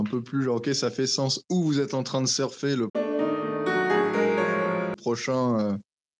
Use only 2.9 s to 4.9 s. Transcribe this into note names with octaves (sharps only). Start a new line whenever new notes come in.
A3 D4
D#3 D#4
A3
F#3 F#4
A2 G#4
G#3 A#4
F3 C#5
F3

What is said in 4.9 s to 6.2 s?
prochain euh,